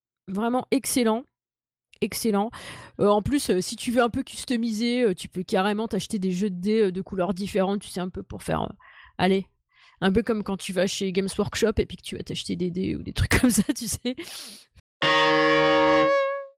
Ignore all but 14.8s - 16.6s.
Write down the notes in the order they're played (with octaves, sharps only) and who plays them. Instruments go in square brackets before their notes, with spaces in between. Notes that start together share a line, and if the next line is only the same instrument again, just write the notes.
[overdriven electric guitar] D#3 D#4 [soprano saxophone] C#5